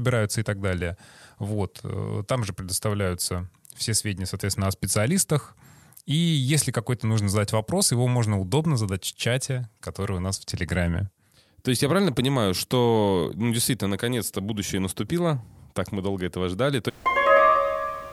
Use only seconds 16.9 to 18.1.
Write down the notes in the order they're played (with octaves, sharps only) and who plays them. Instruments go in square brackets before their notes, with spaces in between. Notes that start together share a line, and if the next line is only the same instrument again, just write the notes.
[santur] C6
C#5
D#5
D6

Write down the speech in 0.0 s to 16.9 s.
выбираются и так далее. Вот. э, Там же предоставляются все сведения, соответственно, о специалистах. И если какой-то нужно задать вопрос, его можно удобно задать в чате, который у нас в Телеграме. То есть я правильно понимаю, что, ну, действительно, наконец-то будущее наступило, так мы долго этого ждали. То